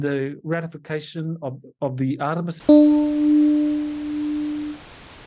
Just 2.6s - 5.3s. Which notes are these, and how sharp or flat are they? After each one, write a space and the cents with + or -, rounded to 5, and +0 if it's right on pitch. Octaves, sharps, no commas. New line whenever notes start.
D4 +30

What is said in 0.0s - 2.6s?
the ratification of, of the Artemis